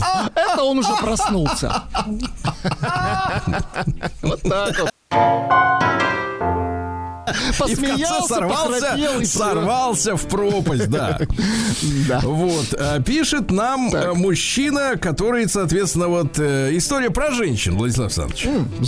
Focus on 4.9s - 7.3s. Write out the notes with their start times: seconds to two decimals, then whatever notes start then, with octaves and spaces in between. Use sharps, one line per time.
5.11 A#2 C#3 F3
5.50 F#5 C6 F#6
5.81 F#3 C#4 E4
6.00 G4 C5
6.41 F2